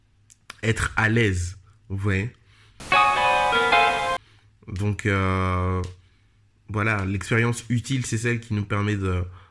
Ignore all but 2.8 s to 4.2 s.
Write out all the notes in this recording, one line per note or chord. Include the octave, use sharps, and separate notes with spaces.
F#4 C#5 G#5 D#6
C5 D5 F#5 G#5 B5
B3 A#4
A4 A#4 C5 F5 G#5
C5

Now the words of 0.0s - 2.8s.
Être à l'aise, vous voyez.